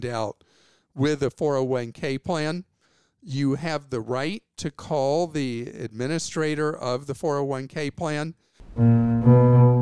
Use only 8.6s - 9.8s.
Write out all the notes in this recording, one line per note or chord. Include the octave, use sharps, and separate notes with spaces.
A#2
B2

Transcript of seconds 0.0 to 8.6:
out with a 401k plan. You have the right to call the administrator of the 401k plan